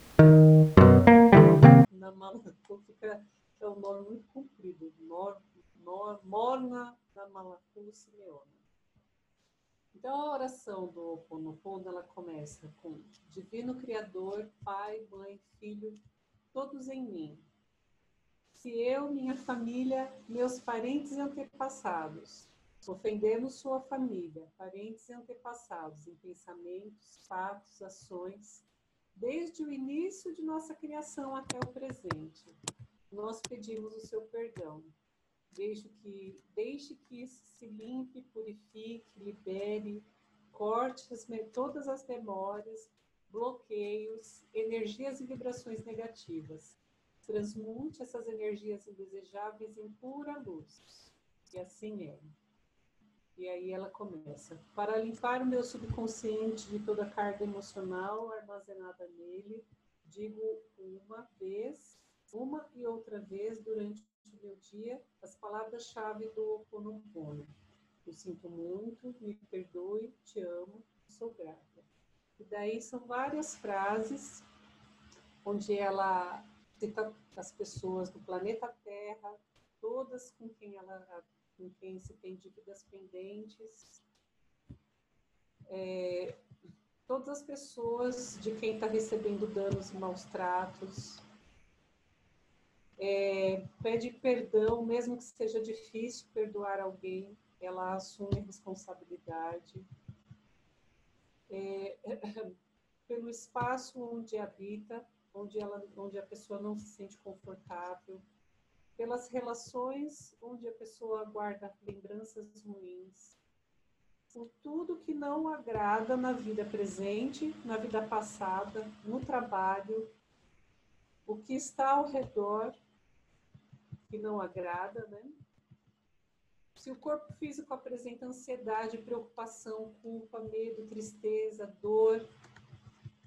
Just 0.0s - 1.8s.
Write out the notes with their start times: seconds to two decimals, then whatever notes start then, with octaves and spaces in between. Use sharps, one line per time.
0.19 D#3
0.77 F#2 B2
1.07 A#3
1.32 D3 E3 G3
1.63 C3 D#3 A#3 C4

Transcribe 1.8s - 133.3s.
Namalaku fica, é um nome muito comprido. Nor, Morna Namalaku Simeona. Então, a oração do Oponopono, ela começa com Divino Criador, Pai, Mãe, Filho, todos em mim se eu, minha família, meus parentes e antepassados ofendemos sua família, parentes e antepassados em pensamentos, fatos, ações, desde o início de nossa criação até o presente, nós pedimos o seu perdão. Deixe que, deixe que isso se limpe, purifique, libere, corte as, todas as memórias, bloqueios, energias e vibrações negativas transmute essas energias indesejáveis em pura luz. E assim é. E aí ela começa. Para limpar o meu subconsciente de toda a carga emocional armazenada nele, digo uma vez, uma e outra vez durante o meu dia as palavras-chave do Ho Oponopono. Eu sinto muito, me perdoe, te amo, sou grata. E daí são várias frases onde ela cita as pessoas do planeta Terra, todas com quem ela com quem se tem dívidas pendentes, é, todas as pessoas de quem está recebendo danos e maus tratos, é, pede perdão, mesmo que seja difícil perdoar alguém, ela assume responsabilidade. É, pelo espaço onde habita, onde, ela, onde a pessoa não se sente confortável, pelas relações onde a pessoa guarda lembranças ruins, por tudo que não agrada na vida presente, na vida passada, no trabalho, o que está ao redor que não agrada, né? Se o corpo físico apresenta ansiedade, preocupação, culpa, medo, tristeza, dor,